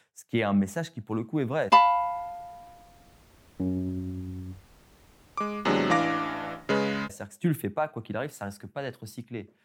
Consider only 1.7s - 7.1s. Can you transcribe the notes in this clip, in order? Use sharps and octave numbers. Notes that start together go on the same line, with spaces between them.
F5 A5 B5
F#2
G#3 D6
E2 C3 F#3 G#3 D4
A1 E3 D4 F5 D6 A#6
C#3 G#3 B4